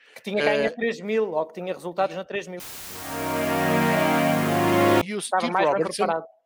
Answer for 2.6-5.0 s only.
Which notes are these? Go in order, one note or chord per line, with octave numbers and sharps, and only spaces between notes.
F#2 D#3 A#3
G#2 F#3 C#4 F4